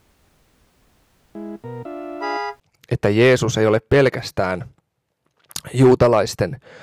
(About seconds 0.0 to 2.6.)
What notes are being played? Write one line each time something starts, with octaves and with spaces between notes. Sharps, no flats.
G#3 E4
B2 A#4
D4 F4 E5
G#4 F5 B5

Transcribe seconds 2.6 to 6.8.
että Jeesus ei ole pelkästään juutalaisten